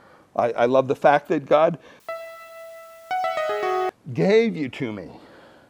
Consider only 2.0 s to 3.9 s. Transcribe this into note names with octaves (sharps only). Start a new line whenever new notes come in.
E5
F#5
E5
D#5
G#4
F#4